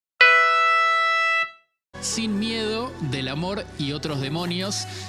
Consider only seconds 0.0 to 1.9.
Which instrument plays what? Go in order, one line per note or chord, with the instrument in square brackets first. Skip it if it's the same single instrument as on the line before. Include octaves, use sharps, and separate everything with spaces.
[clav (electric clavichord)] B4 [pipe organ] E5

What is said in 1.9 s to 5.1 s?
Sin miedo, del amor y otros demonios.